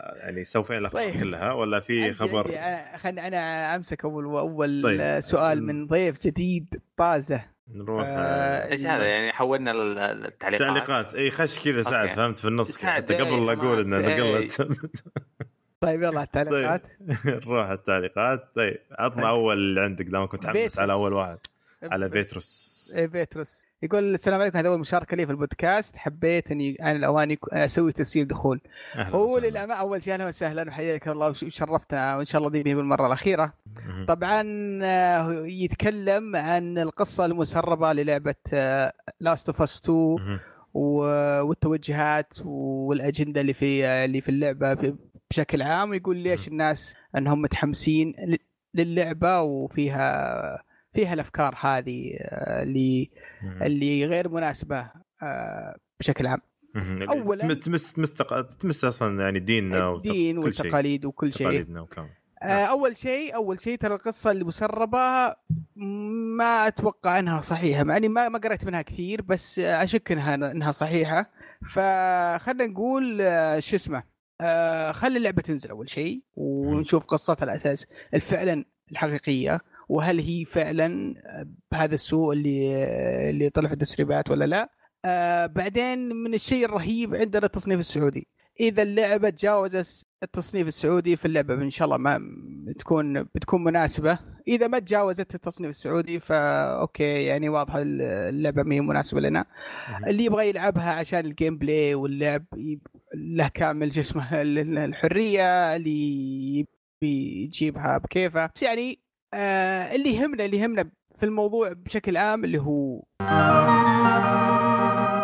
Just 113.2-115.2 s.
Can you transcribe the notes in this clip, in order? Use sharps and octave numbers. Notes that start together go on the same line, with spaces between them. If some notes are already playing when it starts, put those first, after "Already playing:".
Already playing: G2
D#3 G5
F5
A#2 D#5
A#3 A#5
A#2 A5
G3 F5
A#2 D#5
A#3
A#2
G3
G3